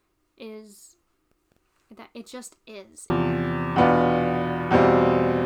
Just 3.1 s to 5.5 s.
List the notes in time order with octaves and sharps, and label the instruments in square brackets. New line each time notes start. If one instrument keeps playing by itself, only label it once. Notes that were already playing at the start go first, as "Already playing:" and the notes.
Already playing: [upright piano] E2 C3 F3
E2 B2 B3 D4 F4
E2 B2 G3 C4 F4